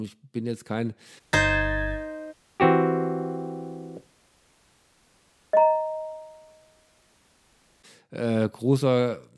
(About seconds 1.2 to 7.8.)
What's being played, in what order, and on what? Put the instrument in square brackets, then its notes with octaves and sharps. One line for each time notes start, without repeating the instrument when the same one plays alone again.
[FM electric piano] G1 G#6 A6 [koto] D#4 C5
[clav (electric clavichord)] E3 C4 F#4 G4
[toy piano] D#5 A#5